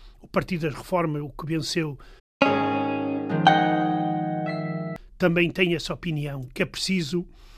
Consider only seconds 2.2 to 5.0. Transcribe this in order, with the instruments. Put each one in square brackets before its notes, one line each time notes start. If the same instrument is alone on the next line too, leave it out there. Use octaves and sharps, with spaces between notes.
[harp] G#1 D#5 [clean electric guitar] C#4 G#4
[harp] D#3 F3 G#3
[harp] G#4 [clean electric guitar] D#5 F#5 G5
[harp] E5 B6 C7